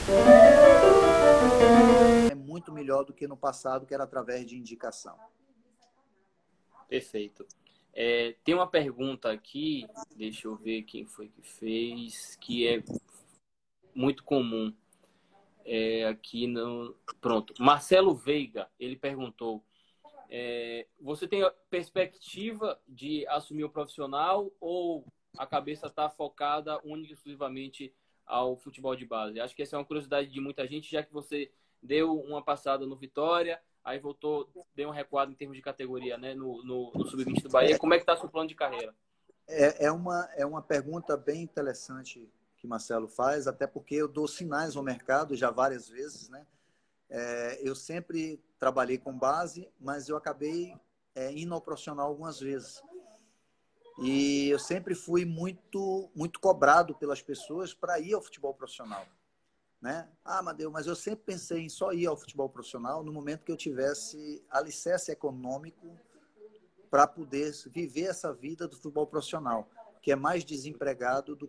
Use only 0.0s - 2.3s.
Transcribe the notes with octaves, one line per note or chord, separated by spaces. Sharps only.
G3
A#3
B3 D5
E5
C#4 D5
D4 D5
E4 C#5
B4
F#4 G4
A#4
E4
D4
B3 B4
A#3 A#4
B3
B4
A#3
A#4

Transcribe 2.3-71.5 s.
é muito melhor do que no passado, que era através de indicação. Perfeito. É, tem uma pergunta aqui, deixa eu ver quem foi que fez, que é muito comum. É, aqui no. Pronto. Marcelo Veiga, ele perguntou: é, você tem perspectiva de assumir o profissional ou a cabeça está focada única e exclusivamente ao futebol de base? Acho que essa é uma curiosidade de muita gente, já que você deu uma passada no Vitória, aí voltou, deu um recuado em termos de categoria né, no, no, no Sub-20 do Bahia. Como é que está seu plano de carreira? É, é, uma, é uma pergunta bem interessante que Marcelo faz, até porque eu dou sinais ao mercado já várias vezes, né? É, eu sempre trabalhei com base, mas eu acabei é, indo ao profissional algumas vezes. E eu sempre fui muito, muito cobrado pelas pessoas para ir ao futebol profissional. Né? Ah, Madeu, mas eu sempre pensei em só ir ao futebol profissional no momento que eu tivesse alicerce econômico para poder viver essa vida do futebol profissional, que é mais desempregado do